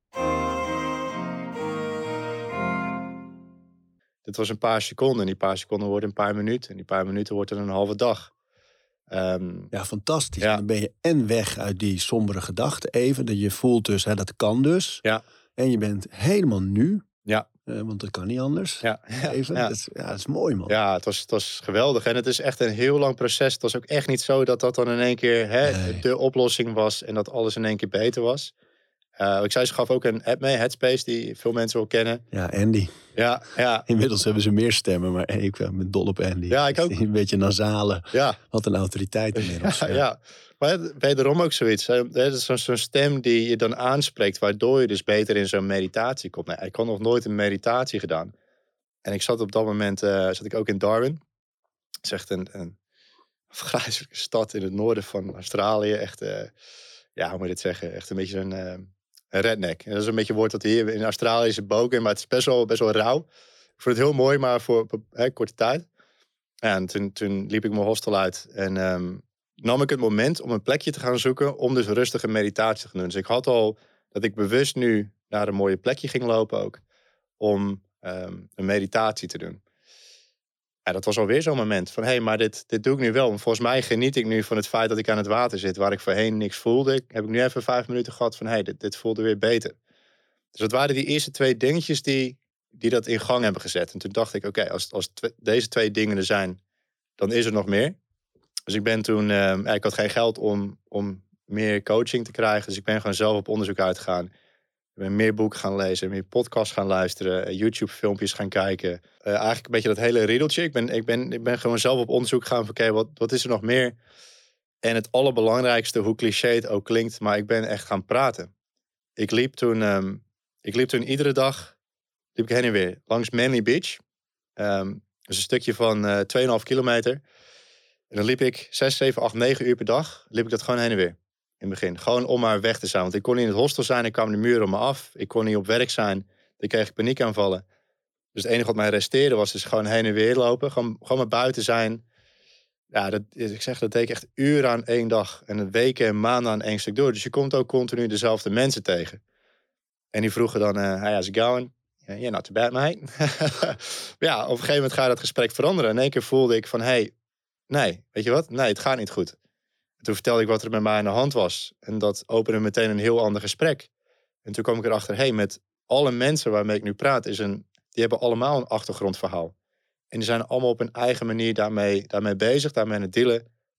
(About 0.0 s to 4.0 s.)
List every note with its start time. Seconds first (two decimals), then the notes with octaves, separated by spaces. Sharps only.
0.14 D#2 D#3 C4 F4 C5
0.61 D#3 C4 D#4
1.07 C3 F3 A#3 D#4
1.54 G#2 D#3 A#3 D#4 A#4
2.01 A#2 A#3 D#4
2.48 F2 C3 G#3 F4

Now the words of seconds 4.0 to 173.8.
dit was een paar seconden. En die paar seconden worden een paar minuten. En die paar minuten wordt er een halve dag. Ehm, Ja, fantastisch. Ja. Dan ben je en weg uit die sombere gedachten even. Dat je voelt dus, hè, dat kan dus. Ja. En je bent helemaal nu. Ja. Eh, want dat kan niet anders. ja, Even. ja. Dat, is, ja, dat is mooi, man. Ja, het was, het was geweldig. En het is echt een heel lang proces. Het was ook echt niet zo dat dat dan in één keer hè, Nee. de oplossing was en dat alles in één keer beter was. Eh, ik zei, ze gaf ook een app mee, Headspace, die veel mensen wel kennen. Ja, Andy. Ja, ja, Inmiddels hebben ze meer stemmen, maar ik ben dol op Andy. Ja, ik ook. Een beetje nasale. ja, Wat een autoriteit inmiddels. ja, ja. Maar het- wederom ook zoiets. Het is zo'n stem die je dan aanspreekt, waardoor je dus beter in zo'n meditatie komt. Nee, ik had nog nooit een meditatie gedaan. En ik zat op dat moment, eh, zat ik ook in Darwin. Het is echt een, een stad in het noorden van Australië. Echt, eh, ja, hoe moet je dit zeggen? Echt een beetje zo'n eh, redneck. En dat is een beetje een woord dat hier in Australië is boken, maar het is best wel, best wel rauw. Ik vond het heel mooi, maar voor hè, korte tijd. En toen, toen liep ik mijn hostel uit en ehm, nam ik het moment om een plekje te gaan zoeken om dus rustig een meditatie te doen. Dus ik had al dat ik bewust nu naar een mooie plekje ging lopen ook, om ehm, een meditatie te doen. Ja, dat was alweer zo'n moment van, hé, hey, maar dit, dit doe ik nu wel. Volgens mij geniet ik nu van het feit dat ik aan het water zit, waar ik voorheen niks voelde. Heb ik nu even vijf minuten gehad van, hé, hey, dit, dit voelde weer beter. Dus dat waren die eerste twee dingetjes die, die dat in gang hebben gezet. En toen dacht ik, oké, als, als deze twee dingen er zijn, dan is er nog meer. Dus ik ben toen, ja, ik had geen geld om, om meer coaching te krijgen. Dus ik ben gewoon zelf op onderzoek uitgegaan. Ik ben meer boeken gaan lezen, meer podcasts gaan luisteren, eh, YouTube-filmpjes gaan kijken. Eh, eigenlijk een beetje dat hele riedeltje. Ik ben, ik ben, ik ben gewoon zelf op onderzoek gegaan van, oké, wat, wat is er nog meer? En het allerbelangrijkste, hoe cliché het ook klinkt, maar ik ben echt gaan praten. Ik liep toen, ehm, ik liep toen iedere dag, liep ik heen en weer, langs Manly Beach. Ehm dus een stukje van eh 2,5 kilometer. En dan liep ik 6, 7, 8, 9 uur per dag. Liep ik dat gewoon heen en weer. In het begin. Gewoon om maar weg te zijn. Want ik kon niet in het hostel zijn. Ik kwam de muren om me af. Ik kon niet op werk zijn. Dan kreeg ik paniekaanvallen. Dus het enige wat mij resteerde was dus gewoon heen en weer lopen. Gewoon, gewoon maar buiten zijn. Ja, dat, ik zeg, dat deed ik echt uren aan één dag. En weken en maanden aan één stuk door. Dus je komt ook continu dezelfde mensen tegen. En die vroegen dan, eh hey, how's it going? Yeah, not too bad, mate. Ja, op een gegeven moment ga je dat gesprek veranderen. In één keer voelde ik van, hey, nee, weet je wat? Nee, het gaat niet goed. En toen vertelde ik wat er met mij aan de hand was. En dat opende meteen een heel ander gesprek. En toen kwam ik erachter, hey, met alle mensen waarmee ik nu praat, is een, die hebben allemaal een achtergrondverhaal. En die zijn allemaal op hun eigen manier daarmee, daarmee bezig, daarmee aan het dealen.